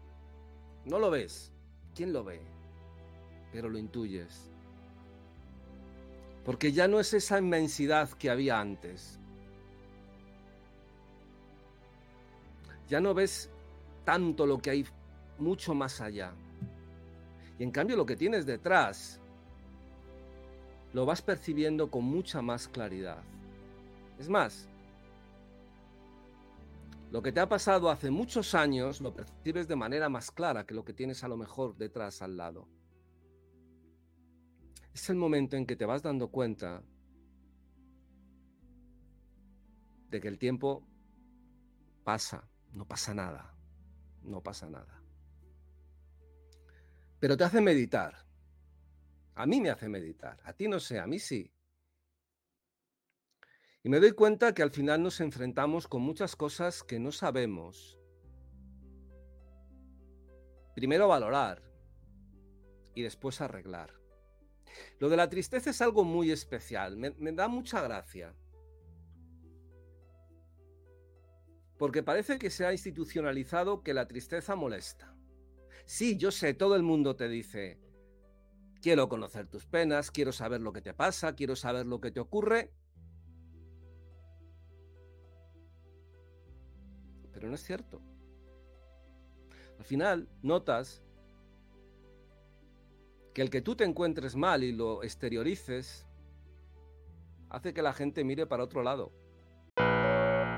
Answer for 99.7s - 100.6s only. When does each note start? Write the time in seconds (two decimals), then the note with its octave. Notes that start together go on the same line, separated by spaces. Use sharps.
99.77 A#1 B4
100.04 C#5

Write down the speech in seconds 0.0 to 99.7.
No lo ves. ¿Quién lo ve? Pero lo intuyes. Porque ya no es esa inmensidad que había antes. Ya no ves tanto lo que hay mucho más allá. Y en cambio lo que tienes detrás lo vas percibiendo con mucha más claridad. Es más, lo que te ha pasado hace muchos años lo percibes de manera más clara que lo que tienes a lo mejor detrás al lado. Es el momento en que te vas dando cuenta de que el tiempo pasa, no pasa nada, no pasa nada pero te hace meditar. A mí me hace meditar, a ti no sé, a mí sí. Y me doy cuenta que al final nos enfrentamos con muchas cosas que no sabemos. Primero valorar y después arreglar. Lo de la tristeza es algo muy especial, me, da mucha gracia. Porque parece que se ha institucionalizado que la tristeza molesta. Sí, yo sé, todo el mundo te dice, quiero conocer tus penas, quiero saber lo que te pasa, quiero saber lo que te ocurre. Pero no es cierto. Al final, notas que el que tú te encuentres mal y lo exteriorices hace que la gente mire para otro lado,